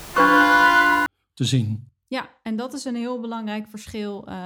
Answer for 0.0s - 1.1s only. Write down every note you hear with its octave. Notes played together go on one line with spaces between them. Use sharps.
D4 F4 B4 B5 C#6 F#6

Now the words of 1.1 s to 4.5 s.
te zien. Ja, en dat is een heel belangrijk verschil